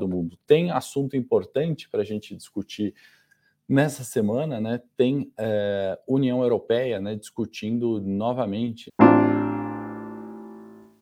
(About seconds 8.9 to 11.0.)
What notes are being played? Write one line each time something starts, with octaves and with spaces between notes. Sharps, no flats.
A1 A2 C4 D4 F4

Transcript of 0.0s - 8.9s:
do mundo. Tem assunto importante para a gente discutir nessa semana, né? Tem é, União Europeia né, discutindo novamente